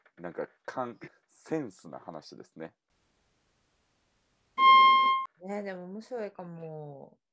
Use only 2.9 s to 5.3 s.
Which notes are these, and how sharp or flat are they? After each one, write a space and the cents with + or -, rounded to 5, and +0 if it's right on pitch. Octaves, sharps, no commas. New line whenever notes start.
C6 +25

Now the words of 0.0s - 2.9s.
なんか感センスな話ですね。